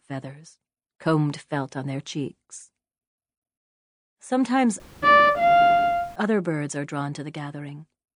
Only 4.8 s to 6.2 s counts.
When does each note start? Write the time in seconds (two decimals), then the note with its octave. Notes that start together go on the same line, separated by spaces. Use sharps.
5.04 D5
5.39 F5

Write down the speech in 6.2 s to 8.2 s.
other birds are drawn to the gathering,